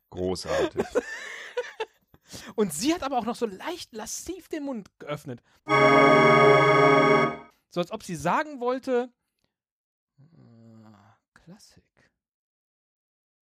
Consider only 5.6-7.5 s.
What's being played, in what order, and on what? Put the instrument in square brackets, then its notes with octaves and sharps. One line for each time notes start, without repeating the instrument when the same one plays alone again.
[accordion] D#2 C#3 D#4 G#4 C#6